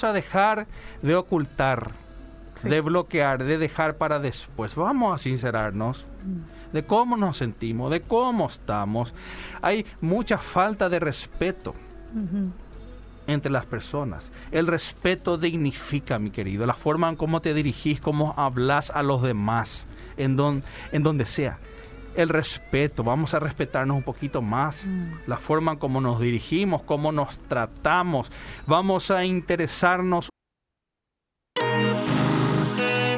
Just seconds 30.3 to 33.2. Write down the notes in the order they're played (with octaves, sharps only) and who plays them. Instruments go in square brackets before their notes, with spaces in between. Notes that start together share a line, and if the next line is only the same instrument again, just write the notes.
[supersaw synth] B2 G#3 D#4 [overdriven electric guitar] A#4 B4
[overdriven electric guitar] D#2 C3
B3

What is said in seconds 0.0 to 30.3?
a dejar de ocultar, Sí. de bloquear, de dejar para después. Vamos a sincerarnos de cómo nos sentimos, de cómo estamos. Hay mucha falta de respeto entre las personas. El respeto dignifica, mi querido, la forma en cómo te dirigís, cómo hablas a los demás, en, don- en donde sea. El respeto, vamos a respetarnos un poquito más, Mm. la forma en cómo nos dirigimos, cómo nos tratamos, vamos a interesarnos